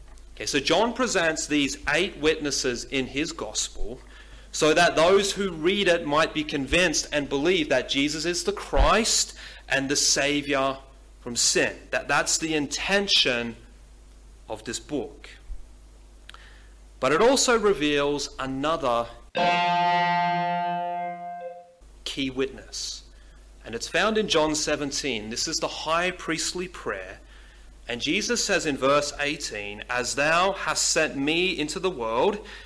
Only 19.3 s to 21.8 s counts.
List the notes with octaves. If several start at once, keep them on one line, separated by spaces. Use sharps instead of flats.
C5 F5